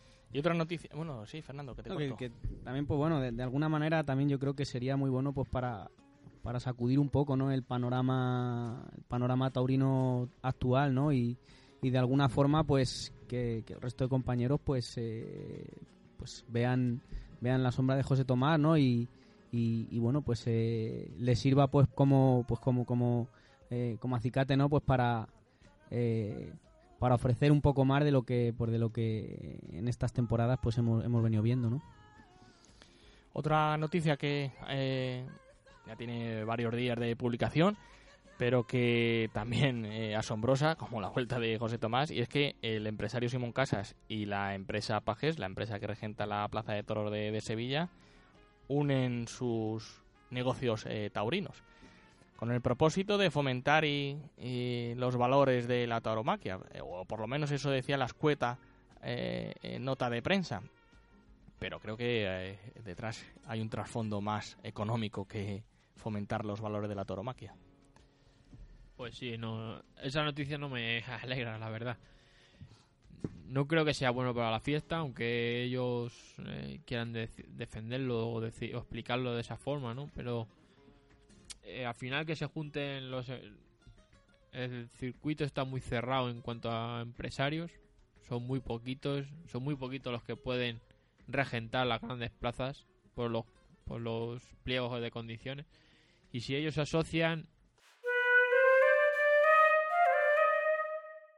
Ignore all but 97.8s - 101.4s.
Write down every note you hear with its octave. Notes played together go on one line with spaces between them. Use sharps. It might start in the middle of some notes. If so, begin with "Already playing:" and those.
B4
C5
D5
D5
D#5
F5
C5
D5
D#5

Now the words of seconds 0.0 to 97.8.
Y otra noticia, bueno, sí, Fernando, que te que, También, pues bueno, de, alguna manera también yo creo que sería muy bueno pues para, para sacudir un poco, ¿no? El panorama, el panorama taurino actual, ¿no? Y, y de alguna forma, pues que, el resto de compañeros, pues, eh, pues vean, vean la sombra de José Tomás, ¿no? Y, y, bueno pues eh, le sirva pues como pues como como eh, como acicate no pues para eh, para ofrecer un poco más de lo que por de lo que en estas temporadas pues hemos, hemos venido viendo no otra noticia que ya tiene varios días de publicación pero que también eh, asombrosa, como la vuelta de José Tomás, y es que el empresario Simón Casas y la empresa Pajes, la empresa que regenta la Plaza de Toros de, Sevilla, unen sus negocios eh, taurinos con el propósito de fomentar y, los valores de la tauromaquia, eh, o por lo menos eso decía la escueta nota de prensa. Pero creo que detrás hay un trasfondo más económico que fomentar los valores de la tauromaquia. Pues sí, no, esa noticia no me alegra, la verdad. No creo que sea bueno para la fiesta, aunque ellos eh, quieran defenderlo o, explicarlo de esa forma, ¿no? Pero eh, al final que se junten los... El circuito está muy cerrado en cuanto a empresarios. Son muy poquitos, son muy poquitos los que pueden regentar las grandes plazas por los, por los pliegos de condiciones. Y si ellos se asocian,